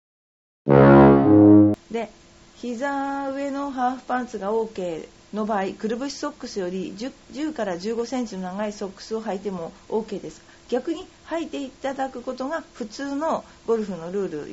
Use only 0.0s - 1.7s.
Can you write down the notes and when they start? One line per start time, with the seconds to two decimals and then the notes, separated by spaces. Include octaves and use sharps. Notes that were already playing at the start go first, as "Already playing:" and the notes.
0.68 C#2
1.24 G#2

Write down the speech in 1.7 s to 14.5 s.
で 膝上のハーフパンツが OK の場合くるぶしソックスより 10, 10から1 5センチの長いソックスを履いても OK です。逆に履いていただくことが普通のゴルフのルール。